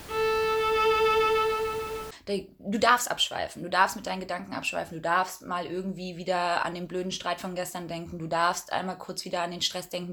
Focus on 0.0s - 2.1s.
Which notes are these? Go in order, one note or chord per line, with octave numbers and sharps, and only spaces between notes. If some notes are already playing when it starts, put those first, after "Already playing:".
A4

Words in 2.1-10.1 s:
du darfst abschweifen, du darfst mit deinen Gedanken abschweifen, du darfst mal irgendwie wieder an den blöden Streit von gestern denken, du darfst einmal kurz wieder an den Stress denken,